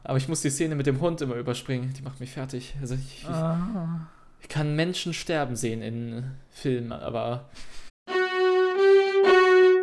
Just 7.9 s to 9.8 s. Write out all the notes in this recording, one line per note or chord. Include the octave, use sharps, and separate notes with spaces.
F#4
G4
F#4